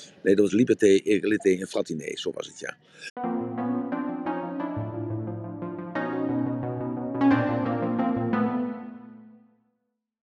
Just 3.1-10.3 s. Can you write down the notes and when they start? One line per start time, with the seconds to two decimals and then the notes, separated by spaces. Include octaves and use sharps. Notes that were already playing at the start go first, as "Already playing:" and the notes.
3.17 B3
3.24 F3 A#3 C4
3.41 A#2
3.58 F3 B3 C#4
3.75 F3
3.92 F3 C4 D4
4.09 F3
4.25 F3 C#4 D#4
4.43 F3
4.60 F3 D4 E4
4.77 A2
4.94 F3
5.10 A2
5.27 F3
5.44 F3
5.62 F3
5.78 F3
5.95 B2 C#4 D#4
6.13 B2
6.29 B2
6.46 B2
6.63 B2
6.80 B2
6.97 B2
7.15 B2
7.21 C#4
7.31 A#2 C4 D4
7.49 A#2
7.65 A#2 A#3 C4
7.82 F3
7.99 F3 A#3 C4
8.16 A#2
8.33 A#2 A3 B3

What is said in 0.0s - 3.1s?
Nee, dat was Liberté, Égalité en Fraternité, zo was het ja.